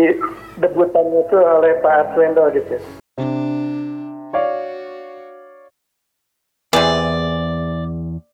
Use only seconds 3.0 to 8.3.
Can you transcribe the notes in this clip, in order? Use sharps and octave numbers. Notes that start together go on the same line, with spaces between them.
C3 D4
F#4 C#5 D5 F5
E2 C3 E3 G#4 D5